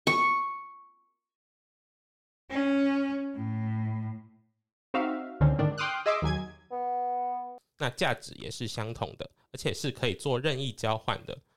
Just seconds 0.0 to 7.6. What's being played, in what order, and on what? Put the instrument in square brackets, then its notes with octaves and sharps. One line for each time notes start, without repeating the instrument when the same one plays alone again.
[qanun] C#6
[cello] C#4
A2
[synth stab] C4 D#4 F#4 E5 F5
C#2 D3 D#3 C4 C#4
G#2 D3 D#3 D4
G5 C6 D6 D#6 F6 F#6
G#4 D#5 E5 C6 D6
D#2 F#3 G#5 G#6
[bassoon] B3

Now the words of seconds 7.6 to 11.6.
那价值也是相同的，而且是可以做任意交换的。